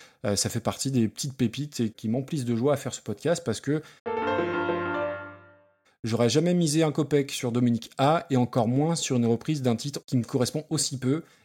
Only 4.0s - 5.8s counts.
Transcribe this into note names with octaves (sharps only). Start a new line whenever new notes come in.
A#3 A4
A4
G2
C5
F3
G2
F3
G2
D5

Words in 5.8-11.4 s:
j'aurais jamais misé un copec sur Dominique A et encore moins sur une reprise d'un titre qui me correspond aussi peu.